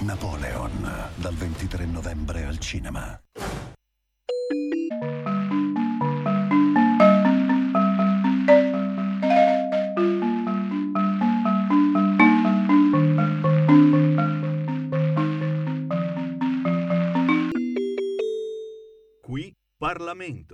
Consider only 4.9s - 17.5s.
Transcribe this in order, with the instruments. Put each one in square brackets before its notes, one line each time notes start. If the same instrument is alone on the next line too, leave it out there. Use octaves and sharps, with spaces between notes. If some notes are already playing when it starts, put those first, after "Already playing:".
Already playing: [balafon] A#3 D#5
D3
G3
D4
A#3
D3
G3
D4
A#3
G3 D#5
C4
C4
G3
G3
C4
C4 D5
G3
G3
C4 D#5
F5
D#5
C4 D#5
G3 D#5
G3 F4
A#3
G3
D4
G3
A#3
G3
D4
G3
A#3 D#4
G3
D4
D#3
G#3
D#3
C4 D4
D#3
G#3
D#3
C4
D#3
G#3 D#4
D#3
C4
F3
C4
C4
F3
F3
C4
D#4